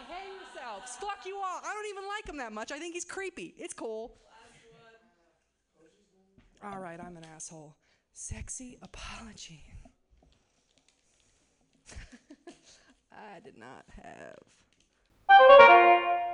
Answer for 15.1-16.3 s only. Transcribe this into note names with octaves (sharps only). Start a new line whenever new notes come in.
G5
C5
C#5
A#4
F4